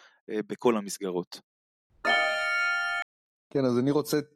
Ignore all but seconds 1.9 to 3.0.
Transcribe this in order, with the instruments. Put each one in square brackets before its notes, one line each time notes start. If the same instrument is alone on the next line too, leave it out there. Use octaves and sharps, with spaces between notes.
[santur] D#5 F5 G5 [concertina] F6 [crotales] A6 C#7 G7